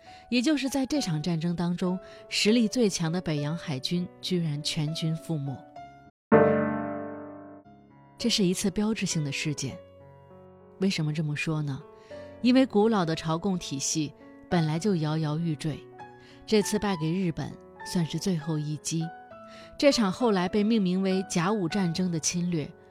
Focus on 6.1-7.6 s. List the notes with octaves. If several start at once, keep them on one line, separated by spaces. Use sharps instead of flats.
G2 D3 A3 D#4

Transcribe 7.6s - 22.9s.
这是一次标志性的事件。为什么这么说呢？因为古老的朝贡体系本来就摇摇欲坠，这次败给日本算是最后一击。这场后来被命名为甲午战争的侵略。